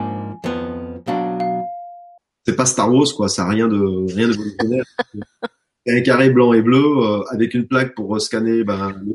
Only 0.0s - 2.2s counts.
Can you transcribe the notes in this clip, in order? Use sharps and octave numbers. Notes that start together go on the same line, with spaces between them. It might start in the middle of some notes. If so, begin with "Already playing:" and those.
Already playing: G#2 F3 A#3 D4 G#5
F2 F3 B3
B2 F#3 D4 F5
F5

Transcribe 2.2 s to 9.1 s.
c'est pas Star Wars quoi, ça a rien de rien de c'est un carré blanc et bleu euh, avec une plaque pour euh, scanner ben, les